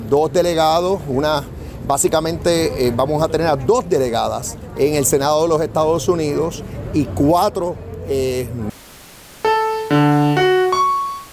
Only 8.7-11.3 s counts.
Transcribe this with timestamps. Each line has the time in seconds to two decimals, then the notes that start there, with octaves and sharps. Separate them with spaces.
9.45 A4
9.90 D3
10.37 F#4
10.72 C#6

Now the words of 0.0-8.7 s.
dos delegados, una básicamente eh, vamos a tener a dos delegadas en el Senado de los Estados Unidos y cuatro, eh,